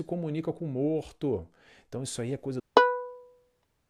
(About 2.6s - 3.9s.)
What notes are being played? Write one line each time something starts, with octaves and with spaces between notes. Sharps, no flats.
B4